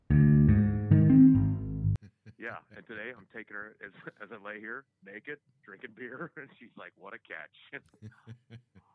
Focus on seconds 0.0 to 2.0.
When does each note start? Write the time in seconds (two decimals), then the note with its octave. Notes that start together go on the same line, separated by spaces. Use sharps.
0.11 D2
0.48 G#2
0.91 D#3
1.10 C4
1.35 G#1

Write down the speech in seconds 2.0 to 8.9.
Yeah, and today I'm taking her as as I lay here naked, drinking beer, and she's like, "What a catch!"